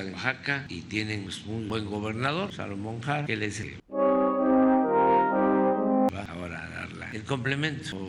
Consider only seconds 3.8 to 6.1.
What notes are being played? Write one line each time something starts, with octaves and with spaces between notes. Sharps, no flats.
G3 C4 D#4 G#4 C#5
C4 D#4 G4
D#3 G3 C4 F4 A#4
G3 C4 D#4 G4
G#3 C4